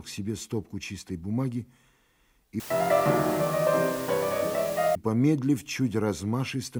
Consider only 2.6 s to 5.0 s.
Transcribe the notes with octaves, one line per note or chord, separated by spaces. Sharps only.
F1 E5
F5
D5 E5
D#2 D#3 F#3
E2 D5
D#5
C5 D5
C3 E3
G2 B4 C#5
D5
C#5 D#5
E3 G#3
D5 E5
D#5 F5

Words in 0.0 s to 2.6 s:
к себе стопку чистой бумаги и,